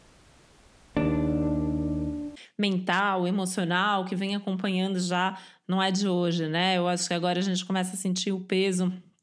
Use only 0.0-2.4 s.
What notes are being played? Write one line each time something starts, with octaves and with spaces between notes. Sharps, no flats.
D#2 D4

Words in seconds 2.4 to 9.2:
mental, emocional, que vem acompanhando já, não é de hoje, né? Eu acho que agora a gente começa a sentir o peso